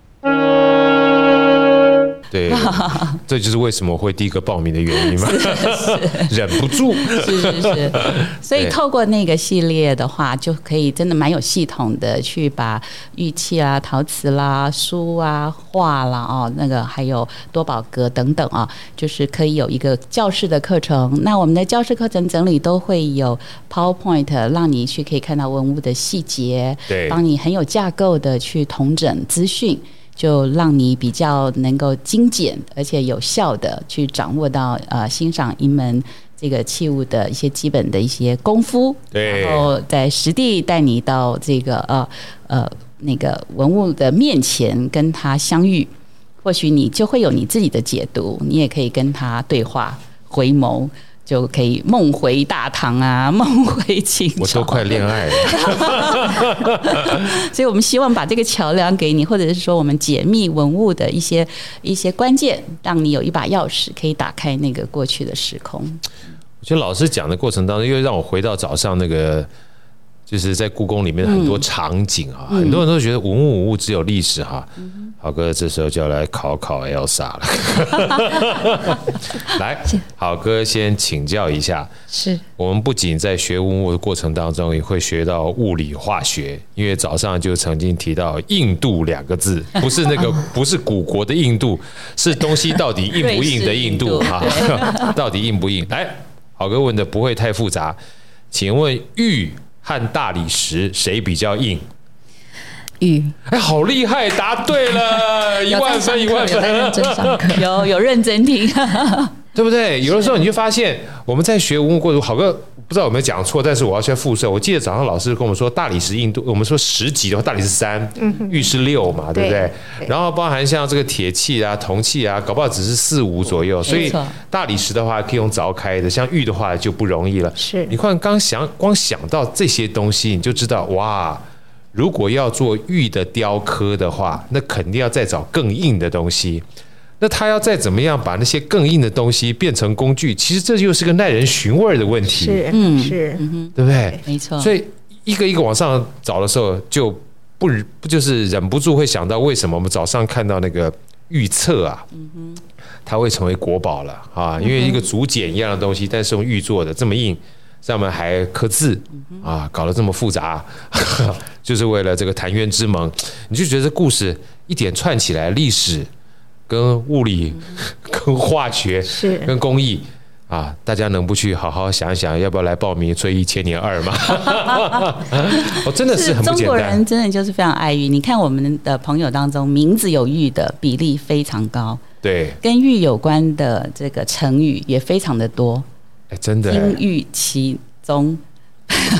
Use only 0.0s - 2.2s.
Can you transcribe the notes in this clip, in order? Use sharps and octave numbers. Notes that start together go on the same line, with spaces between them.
D#3 C#4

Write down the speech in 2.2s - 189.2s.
对，这就是为什么我会第一个报名的原因嘛。忍不住。是是是。所以透过那个系列的话，就可以真的蛮有系统的去把玉器啊、陶瓷啦、书啊、画啦哦，那个还有多宝格等等啊，就是可以有一个教室的课程。那我们的教室课程整理都会有。PowerPoint 让你去可以看到文物的细节，对，帮你很有架构的去统整资讯，就让你比较能够精简而且有效的去掌握到呃欣赏一门这个器物的一些基本的一些功夫，对，然后在实地带你到这个呃呃那个文物的面前跟他相遇，或许你就会有你自己的解读，你也可以跟他对话回眸。就可以梦回大唐啊，梦回清朝。我都快恋爱了，所以我们希望把这个桥梁给你，或者是说我们解密文物的一些一些关键，让你有一把钥匙可以打开那个过去的时空。我觉得老师讲的过程当中，又让我回到早上那个。就是在故宫里面很多场景啊，嗯、很多人都觉得文物文物只有历史哈。嗯、郝哥这时候就要来考考 Elsa 了。来，好哥先请教一下。是我们不仅在学文物的过程当中，也会学到物理化学。因为早上就曾经提到印度两个字， 不是那个不是古国的印度，是东西到底硬不硬的印度哈？到底硬不硬？来，好哥问的不会太复杂，请问玉。和大理石谁比较硬？玉。哎，好厉害，答对了， 一万分，一万分。有 有认真听，对不对？有的时候你就发现，我们在学文物过程，好个。不知道有没有讲错，但是我要先复述。我记得早上老师跟我们说，大理石硬度，我们说十级的话，大理石三，玉是六嘛，对不对？然后包含像这个铁器啊、铜器啊，搞不好只是四五左右。所以大理石的话可以用凿开的，像玉的话就不容易了。是你看刚想光想到这些东西，你就知道哇，如果要做玉的雕刻的话，那肯定要再找更硬的东西。那他要再怎么样把那些更硬的东西变成工具，其实这又是个耐人寻味的问题。是，嗯，是，对不对？没错。所以一个一个往上找的时候，就不不就是忍不住会想到，为什么我们早上看到那个预测啊，嗯哼，它会成为国宝了啊？因为一个竹简一样的东西，但是用玉做的这么硬，上面还刻字啊，搞得这么复杂，就是为了这个澶渊之盟。你就觉得这故事一点串起来，历史。跟物理、跟化学、是跟工艺啊，大家能不去好好想一想，要不要来报名追一千年二吗？我 真的是很。中国人真的就是非常爱玉。你看我们的朋友当中，名字有玉的比例非常高。对，跟玉有关的这个成语也非常的多。哎，真的，金玉其中，